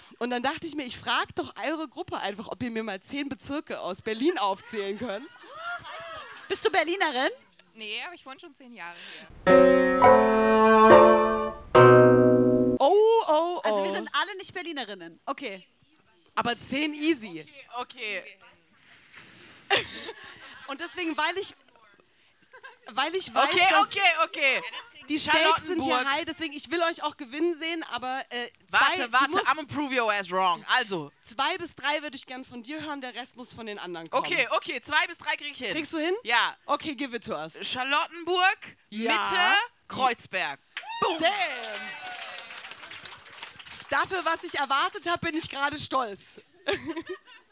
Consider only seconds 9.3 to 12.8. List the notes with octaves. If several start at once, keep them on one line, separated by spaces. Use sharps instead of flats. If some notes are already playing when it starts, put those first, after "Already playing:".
F#3 C4
A3 C5 F#5 B5
F4 C5 D5 A#5
B2 C4 D#4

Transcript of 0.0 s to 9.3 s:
Und dann dachte ich mir, ich frage doch eure Gruppe einfach, ob ihr mir mal zehn Bezirke aus Berlin aufzählen könnt. Bist du Berlinerin? Nee, aber ich wohne schon zehn Jahre hier.